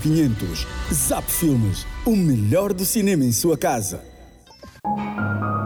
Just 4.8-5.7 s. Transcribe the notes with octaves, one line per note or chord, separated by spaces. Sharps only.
G#3 G#5
G#2 F6
D#6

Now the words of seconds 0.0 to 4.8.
500. Zap Filmes, o melhor do cinema em sua casa.